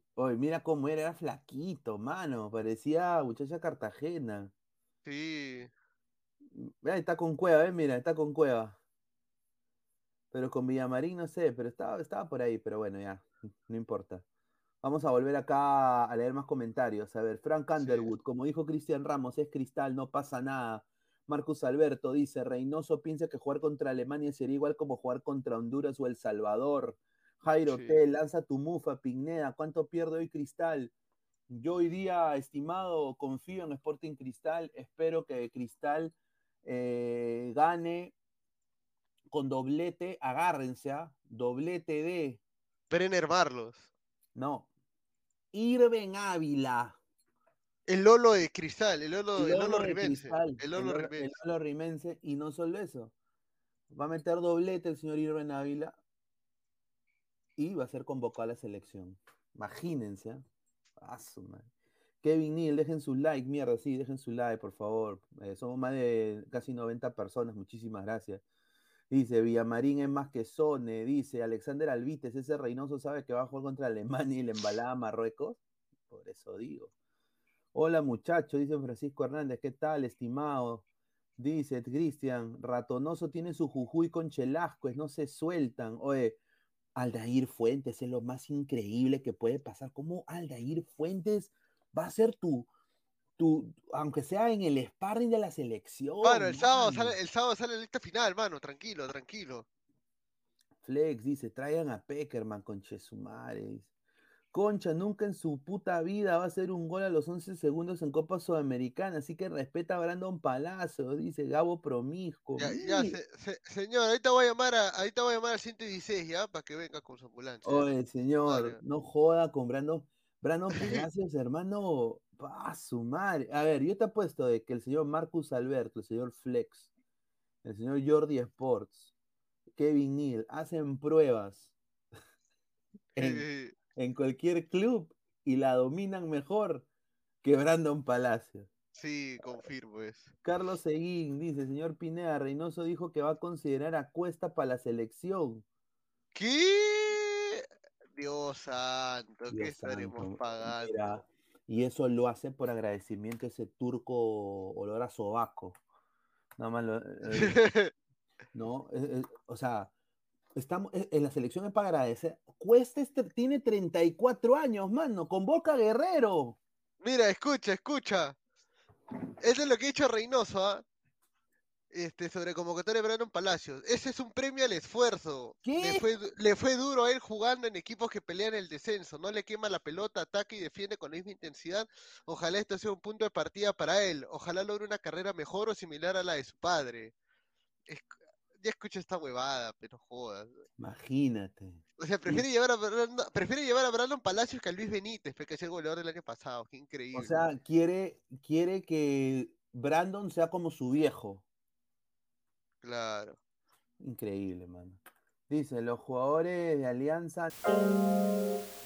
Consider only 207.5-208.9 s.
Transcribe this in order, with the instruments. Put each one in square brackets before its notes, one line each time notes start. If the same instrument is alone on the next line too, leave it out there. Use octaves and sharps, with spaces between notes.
[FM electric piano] G3 A3 G#4 C5 D#5 F5